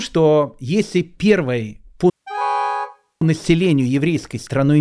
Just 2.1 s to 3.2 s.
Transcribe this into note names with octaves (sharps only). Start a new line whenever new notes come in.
G#4 B4 C#5 G5 G#5